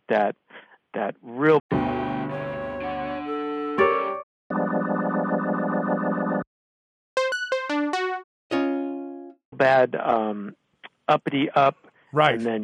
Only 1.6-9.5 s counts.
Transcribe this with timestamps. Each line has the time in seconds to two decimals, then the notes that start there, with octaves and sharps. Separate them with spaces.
1.72 G1 D2 B2 D4 G5 A#5
2.31 C3 C#5
2.82 D4 F#5
3.26 A4
3.78 G3 C#4 G4 A#4 C#5 D5
4.50 F3 G3 G#3 B3 D4
7.17 C5
7.32 F#6
7.52 C5
7.69 D4
7.93 F#4
8.51 C#4 F4 D#5